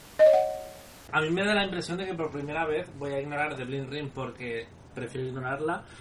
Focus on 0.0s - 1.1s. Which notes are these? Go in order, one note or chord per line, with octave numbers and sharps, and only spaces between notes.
D#5
C#5
F#5